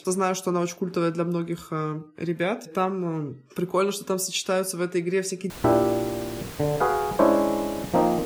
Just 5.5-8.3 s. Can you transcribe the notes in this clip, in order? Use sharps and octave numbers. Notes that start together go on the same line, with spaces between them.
A#2 D4 E4 G4 E5
D3
F#4 G#4 B4 F5
G#3 C#4 D4 E4 C5 C#5
F3 A#3 C4 D#4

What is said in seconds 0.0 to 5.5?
Знаю, что она очень культовая для многих э, ребят. Там э, прикольно, что там сочетаются в этой игре всякие